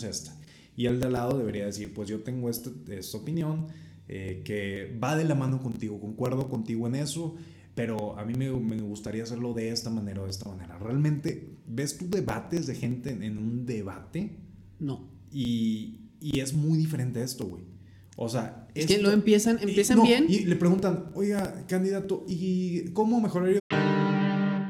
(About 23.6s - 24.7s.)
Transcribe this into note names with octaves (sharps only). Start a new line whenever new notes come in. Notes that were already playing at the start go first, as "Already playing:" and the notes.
D3 D#3 G3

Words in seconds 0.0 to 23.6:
esta. Y el de al lado debería decir, pues yo tengo este- esta opinión eh, que va de la mano contigo, concuerdo contigo en eso, pero a mí me, me gustaría hacerlo de esta manera o de esta manera. Realmente, ¿ves tú debates de gente en, en un debate? No. Y, y es muy diferente esto, güey. O sea, Es que lo empiezan, y- empiezan no, bien. Y le preguntan, oiga, candidato, ¿y cómo mejoraría